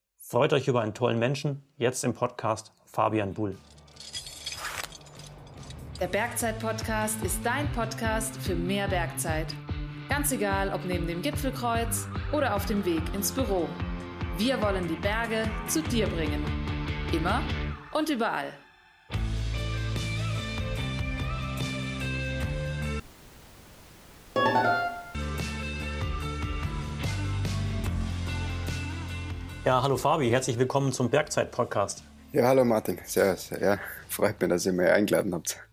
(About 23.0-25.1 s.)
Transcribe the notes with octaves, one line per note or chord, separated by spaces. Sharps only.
C#5
A5
F#5
F5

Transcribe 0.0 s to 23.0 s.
Freut euch über einen tollen Menschen. Jetzt im Podcast Fabian Bull. Der Bergzeit-Podcast ist dein Podcast für mehr Bergzeit. Ganz egal, ob neben dem Gipfelkreuz oder auf dem Weg ins Büro. Wir wollen die Berge zu dir bringen. Immer und überall.